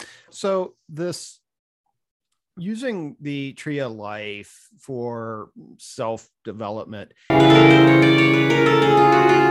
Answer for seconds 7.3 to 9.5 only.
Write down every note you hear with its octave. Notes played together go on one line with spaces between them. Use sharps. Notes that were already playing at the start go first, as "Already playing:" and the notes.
Already playing: C#3 E3 G3 F5
B4
A4 A#4
C5
C#5
D5
C#5
B4
A#4
A4
G#4
F4
F#4
F4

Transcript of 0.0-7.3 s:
So this using the tree of life for self development,